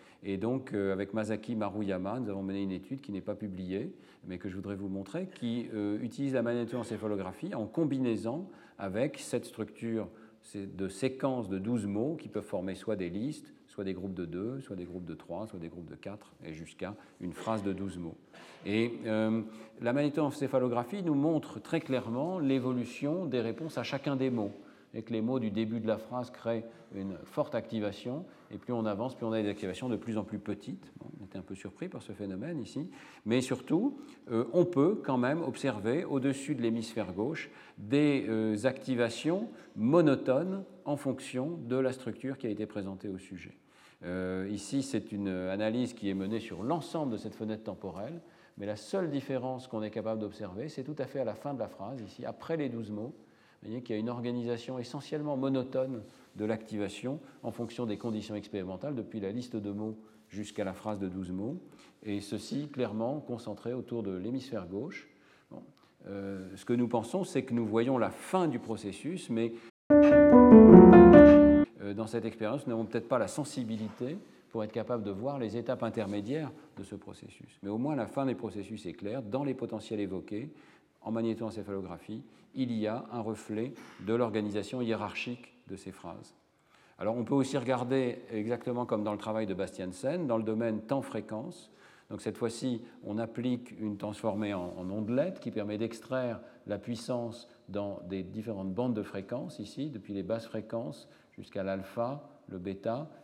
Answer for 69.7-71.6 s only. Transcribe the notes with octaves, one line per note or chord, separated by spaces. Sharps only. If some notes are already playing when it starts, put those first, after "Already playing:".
D4
D4
B3
A3
F3
F#3
F4
D4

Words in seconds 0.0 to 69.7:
Et donc, euh, avec Masaki Maruyama, nous avons mené une étude qui n'est pas publiée, mais que je voudrais vous montrer, qui utilise la magnétoencéphalographie en combinaison avec cette structure de séquences de 12 mots qui peuvent former soit des listes, soit des groupes de 2, soit des groupes de 3, soit des groupes de 4, et jusqu'à une phrase de 12 mots. Et euh, la magnétoencéphalographie nous montre très clairement l'évolution des réponses à chacun des mots et que les mots du début de la phrase créent une forte activation, et plus on avance, plus on a des activations de plus en plus petites. on était un peu surpris par ce phénomène ici, mais surtout, euh, on peut quand même observer au-dessus de l'hémisphère gauche des euh, activations monotones en fonction de la structure qui a été présentée au sujet. Euh, ici, c'est une analyse qui est menée sur l'ensemble de cette fenêtre temporelle, mais la seule différence qu'on est capable d'observer, c'est tout à fait à la fin de la phrase, ici, après les douze mots. Vous voyez qu'il y a une organisation essentiellement monotone de l'activation en fonction des conditions expérimentales, depuis la liste de mots jusqu'à la phrase de douze mots, et ceci clairement concentré autour de l'hémisphère gauche. Euh, ce que nous pensons, c'est que nous voyons la fin du processus, mais